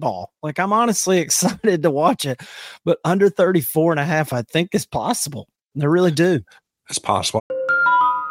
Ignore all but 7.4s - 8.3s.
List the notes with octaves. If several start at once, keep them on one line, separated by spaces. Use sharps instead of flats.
C5
F6
B5
D#6